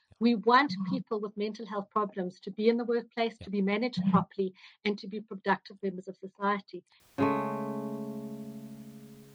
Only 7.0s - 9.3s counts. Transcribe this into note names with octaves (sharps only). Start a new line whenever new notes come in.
C#3 G#3 A3